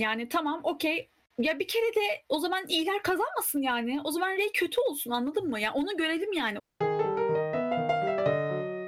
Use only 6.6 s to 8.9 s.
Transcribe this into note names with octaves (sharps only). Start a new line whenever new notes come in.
D#3 G#4
A4
G3
A#4
D#3
D#5
B3 E5
F5
D#3
F5
G3
E5
D5
D3 D#5
F#3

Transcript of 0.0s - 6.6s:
Yani tamam okey ya bir kere de o zaman iyiler kazanmasın yani. O zaman Rey kötü olsun anladın mı? Ya onu görelim yani.